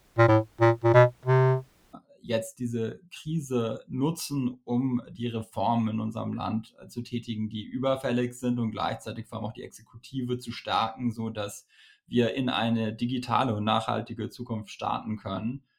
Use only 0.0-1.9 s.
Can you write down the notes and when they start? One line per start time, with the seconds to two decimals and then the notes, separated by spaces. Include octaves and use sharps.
0.18 A#2
0.28 A2
0.61 A#2
0.84 A#2
0.94 B2
1.26 C3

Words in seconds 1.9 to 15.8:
jetzt diese Krise nutzen, um die Reformen in unserem Land äh, zu tätigen, die überfällig sind und gleichzeitig vor allem auch die Exekutive zu stärken, so dass wir in eine digitale und nachhaltige Zukunft starten können.